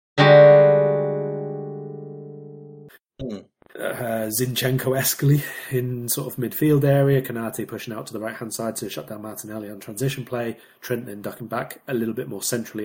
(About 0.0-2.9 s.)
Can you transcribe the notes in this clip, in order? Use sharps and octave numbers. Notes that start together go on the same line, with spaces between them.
D3 G3 G#3 F#4 G4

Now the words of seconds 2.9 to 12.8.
Mm. uh, Zinchenko-esquely in sort of midfield area, Konaté pushing out to the right-hand side to shut down Martinelli on transition play, Trent then ducking back a little bit more centrally